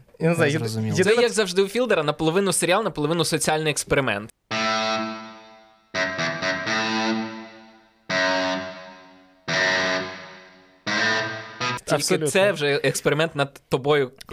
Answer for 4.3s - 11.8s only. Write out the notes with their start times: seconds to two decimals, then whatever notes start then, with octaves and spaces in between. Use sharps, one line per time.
4.51 A2
5.95 F#2
6.18 E2
6.42 F#2
6.67 A2
8.10 F#2
9.48 E2
9.53 F#2
10.87 G#2
10.97 A2
11.61 B2